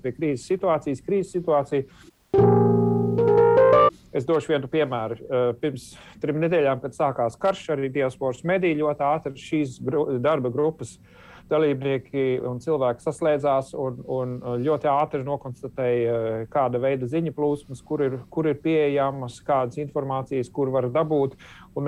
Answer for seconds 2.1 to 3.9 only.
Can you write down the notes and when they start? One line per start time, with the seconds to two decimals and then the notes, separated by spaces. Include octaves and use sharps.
2.34 G4
2.38 A#2 F3 A#3 G#4
3.18 A#4
3.28 G#4
3.37 A#4
3.57 C5
3.73 D5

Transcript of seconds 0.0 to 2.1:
pie krīzes situācijas, krīzes situācija